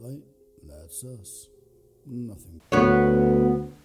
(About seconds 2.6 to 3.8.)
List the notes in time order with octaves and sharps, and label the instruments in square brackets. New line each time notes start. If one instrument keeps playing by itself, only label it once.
[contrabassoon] D2 [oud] B3 C#5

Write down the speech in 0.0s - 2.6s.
light? That's us. Nothing